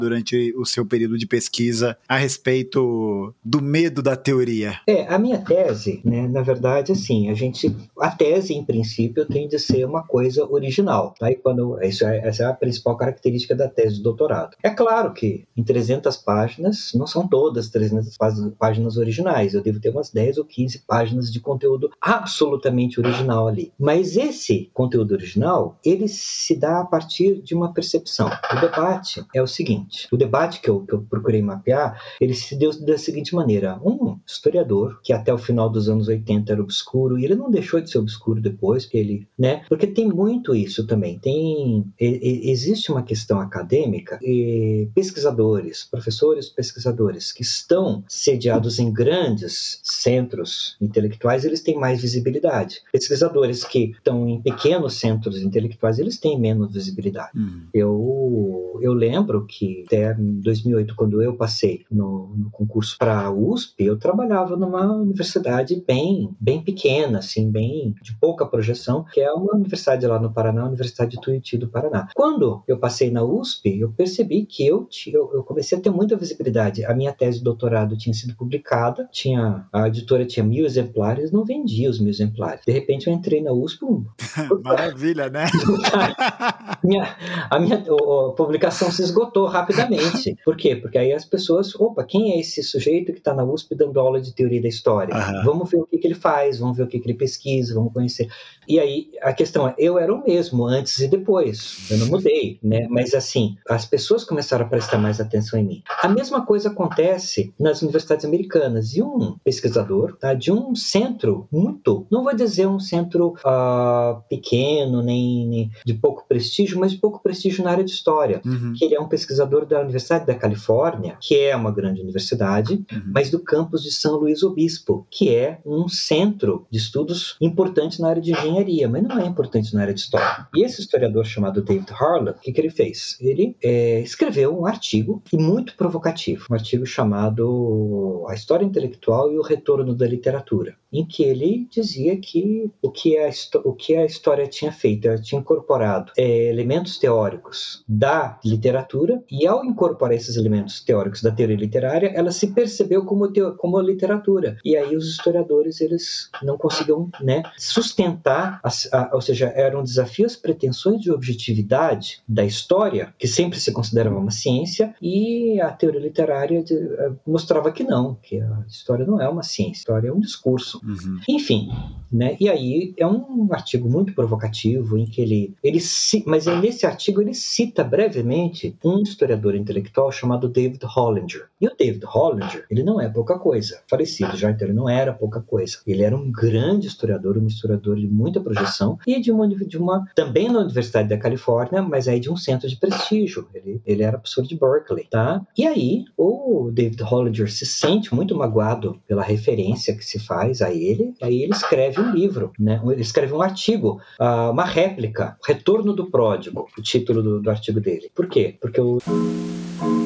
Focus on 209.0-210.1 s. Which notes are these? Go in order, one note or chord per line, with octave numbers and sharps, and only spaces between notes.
D#3 F3 A#3 D#4 G#4
D#3 A#3 D#4 G#4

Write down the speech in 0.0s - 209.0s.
durante o seu período de pesquisa a respeito do medo da teoria. É, a minha tese, né, na verdade, assim, a gente, a tese em princípio tem de ser uma coisa original, tá? E quando isso é, essa é a principal característica da tese de doutorado. É claro que em 300 páginas não são todas 300 páginas originais, eu devo ter umas 10 ou 15 páginas de conteúdo absolutamente original ali. Mas esse conteúdo original, ele se dá a partir de uma percepção. O debate é o seguinte: o debate que eu, que eu procurei mapear, ele se deu da seguinte maneira: um historiador que até o final dos anos 80 era obscuro e ele não deixou de ser obscuro depois, que ele, né? Porque tem muito isso também. Tem existe uma questão acadêmica e pesquisadores, professores, pesquisadores que estão sediados em grandes centros intelectuais, eles têm mais visibilidade. Pesquisadores que estão em pequenos centros intelectuais, eles têm menos visibilidade. Uhum. Eu, eu lembro que até 2008, quando eu passei no, no concurso para a USP, eu trabalhava numa universidade bem, bem pequena, assim, bem de pouca projeção, que é uma universidade lá no Paraná, a Universidade de Tuiuti do Paraná. Quando eu passei na USP, eu percebi que eu, eu, eu comecei a ter muita visibilidade. A minha tese de doutorado tinha sido publicada, tinha a editora tinha mil exemplares, não vendia os mil exemplares. De repente eu entrei na USP, um... maravilha, né? minha, a minha a publicação se esgotou rapidamente. Por quê? Porque aí as pessoas, opa, quem é esse sujeito que está na USP dando aula de teoria da história? Uhum. Vamos ver o que, que, ele faz, vamos ver o que, que ele pesquisa, vamos conhecer. E aí a questão é, eu era o mesmo antes e depois, eu não mudei, né? Mas assim, as pessoas começaram a prestar mais atenção em mim. A mesma coisa acontece nas universidades americanas. E um pesquisador tá, de um centro muito, não vou dizer um centro uh, pequeno, nem, nem, de pouco prestígio, mas de pouco prestígio na área de história, uhum. que ele é um pesquisador da Universidade da Califórnia, que é uma grande universidade, uhum. mas do campus de São Luís Obispo, que é um centro de estudos importante na área de engenharia, mas não é importante na área de história. E esse historiador chamado David Harlan, o que, que ele fez? Ele é, escreveu um artigo muito provocativo, um artigo chamado A História Intelectual e o Retorno da Literatura, em que ele dizia que o que a, o que a história tinha feito, ela tinha incorporado é, elementos teóricos da literatura, e ao incorporar esses elementos teóricos da teoria literária, ela se percebeu como, teo, literatura. E aí os historiadores eles não conseguiam né, sustentar, a, a, ou seja, eram desafios, pretensões de objetividade da história, que sempre se considerava uma ciência, e a teoria literária de, mostrava que não, que a história não é uma ciência, a história é um discurso. Uhum. Enfim, né? E aí é um artigo muito provocativo em que ele, ele mas nesse artigo ele cita brevemente um historiador intelectual chamado David Hollinger. E o David Hollinger, ele não é pouca coisa, falecido já, então ele não era pouca coisa. Ele era um grande historiador, um historiador de muita projeção e de uma, de uma também na Universidade da Califórnia, mas aí de um centro de prestígio. Ele, ele era professor de Berkeley, tá? E aí o David Hollinger se sente muito magoado pela referência que se faz a ele, aí ele escreve um livro, né? Ele escreve um artigo, uh, uma réplica, Retorno do Pródigo, o título do, do artigo dele. Por quê? Porque o